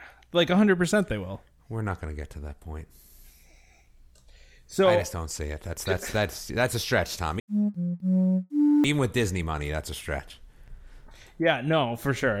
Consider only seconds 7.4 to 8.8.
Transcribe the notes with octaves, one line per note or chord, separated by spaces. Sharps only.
G#3
F3
F#3
D4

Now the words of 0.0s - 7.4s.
Like 100% they will. We're not going to get to that point. So I just don't see it. That's that's that's that's a stretch, Tom.